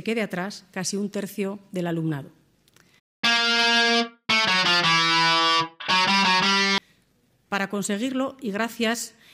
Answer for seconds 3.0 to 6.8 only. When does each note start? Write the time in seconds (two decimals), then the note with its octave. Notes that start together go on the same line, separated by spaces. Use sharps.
3.25 A#3
4.30 A3
4.48 F#3
4.66 F3
4.84 E3
5.90 F#3
6.08 G3
6.25 F#3
6.42 G3